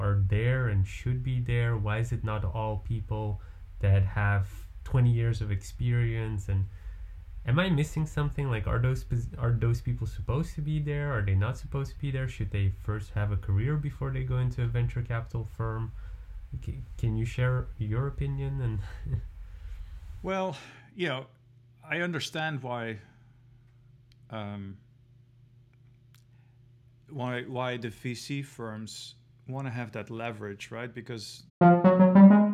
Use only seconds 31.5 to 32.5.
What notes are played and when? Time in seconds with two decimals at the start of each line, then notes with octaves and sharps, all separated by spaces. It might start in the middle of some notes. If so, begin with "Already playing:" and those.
31.61 F3
31.84 F#3
31.99 F#3
32.15 G3
32.30 G#3